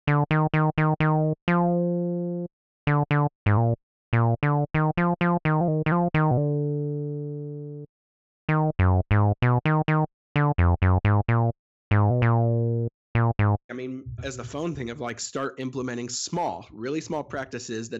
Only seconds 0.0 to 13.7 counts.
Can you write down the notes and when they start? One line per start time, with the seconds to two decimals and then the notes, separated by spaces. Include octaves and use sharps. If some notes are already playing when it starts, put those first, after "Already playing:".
0.07 D3
0.31 D#3
0.54 D#3
0.78 D#3
1.00 D#3
1.48 F3
2.87 D3
3.11 D3
3.46 G#2
3.57 A#2
4.13 A#2
4.43 D3
4.74 D#3
4.97 F3
5.21 F3
5.45 D#3
5.61 F3
5.68 D#3
5.86 D#3
5.92 F3
6.14 D#3
6.31 B2
6.37 D3
8.49 D#3
8.79 F#2
9.11 G#2
9.42 B2
9.65 D#3
9.88 D#3
10.36 D3
10.58 F2
10.82 F#2
11.05 G#2
11.28 A#2
11.91 G#2
12.10 B2
12.22 A#2
13.15 A#2
13.39 G#2